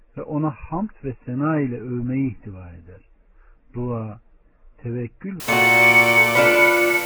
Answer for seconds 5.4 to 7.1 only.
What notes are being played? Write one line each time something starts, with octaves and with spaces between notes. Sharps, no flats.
A#2 F4 F#4 A4 D5 C#7
D4 F4 B4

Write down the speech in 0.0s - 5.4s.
ve ona hamd ve sena ile övmeyi ihtiva eder. Dua, tevekkül